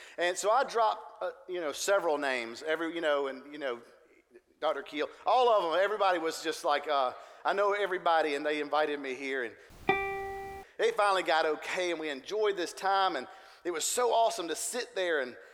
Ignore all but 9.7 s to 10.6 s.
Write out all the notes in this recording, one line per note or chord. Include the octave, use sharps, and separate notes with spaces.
G4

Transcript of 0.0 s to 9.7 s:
And so I dropped, uh, you know, several names, every, you know, and you know, Dr. Keel, all of them. Everybody was just like, uh, "I know everybody," and they invited me here, and